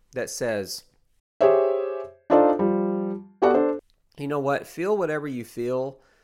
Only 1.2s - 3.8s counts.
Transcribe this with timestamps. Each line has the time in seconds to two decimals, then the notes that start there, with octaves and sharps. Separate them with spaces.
1.41 G4 G#4 C5 C#5 E5
2.30 D4 D#4 F4 A4 C5 D5
2.59 F3 G3
3.42 B3 F#4 G4 A4 D5 F#5
3.54 D4 A4 C5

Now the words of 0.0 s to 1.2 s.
that says,